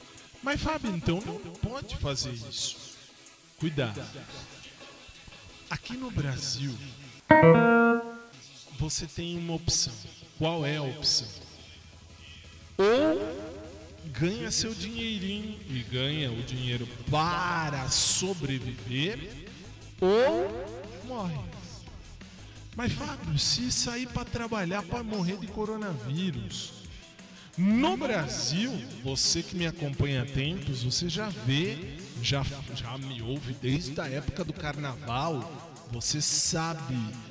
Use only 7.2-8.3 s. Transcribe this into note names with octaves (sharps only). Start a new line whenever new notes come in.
D#4
E3
A#3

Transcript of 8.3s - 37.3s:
você tem uma opção. Qual é a opção? Ou ganha seu dinheirinho e ganha o dinheiro para sobreviver, ou morre. Mas Fábio, se sair para trabalhar para morrer de coronavírus, no Brasil, você que me acompanha há tempos, você já vê, já, já me ouve desde a época do carnaval, você sabe,